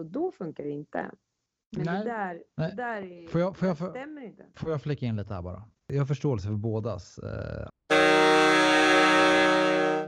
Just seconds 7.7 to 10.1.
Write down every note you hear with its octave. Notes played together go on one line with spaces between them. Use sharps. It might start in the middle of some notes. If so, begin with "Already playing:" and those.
D#3 F#3